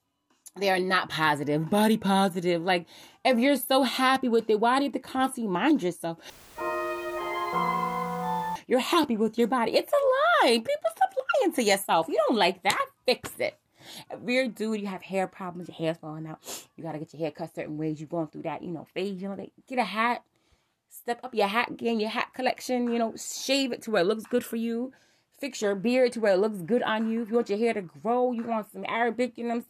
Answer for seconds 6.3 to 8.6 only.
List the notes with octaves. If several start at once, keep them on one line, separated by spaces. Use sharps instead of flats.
F4 A#4 D#5
G#4 F5 A5 C6
F3 A#3 B3 E6
A5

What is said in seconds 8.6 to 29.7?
You're happy with your body. It's a lie. People stop lying to yourself. You don't like that. Fix it. If you're a dude, you have hair problems, your hair's falling out. You gotta get your hair cut certain ways. You're going through that, you know, phase. You know, get a hat. Step up your hat game, your hat collection. You know, shave it to where it looks good for you fix your beard to where it looks good on you. If you want your hair to grow, you want some Arabic, you know what I'm